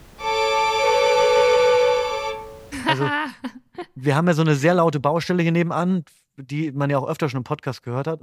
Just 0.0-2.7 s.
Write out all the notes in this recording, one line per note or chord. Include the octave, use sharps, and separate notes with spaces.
A4 C#5 D6
B4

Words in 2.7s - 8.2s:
Also wir haben ja so eine sehr laute Baustelle hier nebenan, die man ja auch öfter schon im Podcast gehört hat.